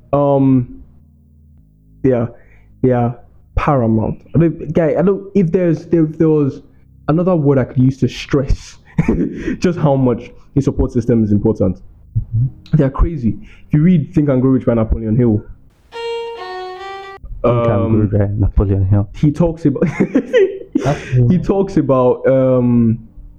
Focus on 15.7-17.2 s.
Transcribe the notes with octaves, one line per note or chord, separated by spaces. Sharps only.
A#4
F#4
G4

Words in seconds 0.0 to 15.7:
Um, yeah, yeah, paramount. I don't, guy, I don't. If there's there, if there was another word I could use to stress just how much the support system is important. They're crazy. If you read Think and Grow Rich by Napoleon Hill,